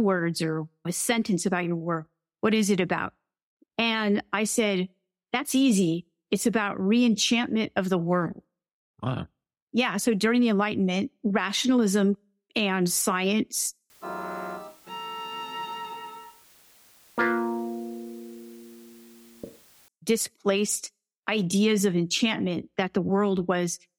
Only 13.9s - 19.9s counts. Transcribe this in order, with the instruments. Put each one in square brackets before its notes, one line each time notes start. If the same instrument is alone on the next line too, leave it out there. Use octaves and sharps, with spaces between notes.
[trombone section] E2 F#3 [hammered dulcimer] A3 D#4 B5 [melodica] F4 [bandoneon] G4 E6
[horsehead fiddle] A4 A#5
[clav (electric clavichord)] A#3 F4 B4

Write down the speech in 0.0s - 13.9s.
words or a sentence about your work, what is it about? And I said, that's easy. It's about reenchantment of the world. Wow. Yeah. So during the Enlightenment, rationalism and science